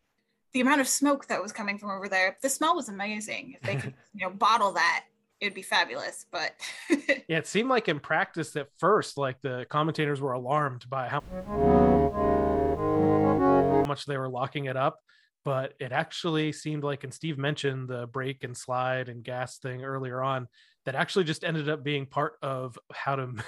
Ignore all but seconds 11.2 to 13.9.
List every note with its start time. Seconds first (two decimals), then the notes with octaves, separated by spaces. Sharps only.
11.28 F#3
11.44 D#2 C#3 G#3
11.60 F#3 B3
12.09 D#2 C#3 G#3
12.73 G#2 D#3 G#3
12.96 F#3
13.05 G#3
13.21 G#3 C#4
13.37 F#2 C#3 C#4 F#4
13.69 D#4 G#4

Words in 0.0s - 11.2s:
the amount of smoke that was coming from over there. The smell was amazing. If they could, you know, bottle that, it'd be fabulous. But Yeah, it seemed like in practice at first, like the commentators were alarmed by how